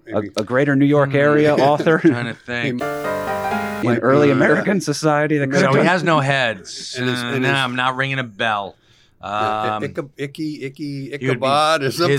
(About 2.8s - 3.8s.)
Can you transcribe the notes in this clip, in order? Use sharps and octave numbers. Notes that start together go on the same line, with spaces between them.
D3 D5 F5
G2 C5 D#5
G2 D#5 G5
G5
G#3 F5 G#5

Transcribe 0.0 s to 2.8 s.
a, a greater New York area author trying to He think.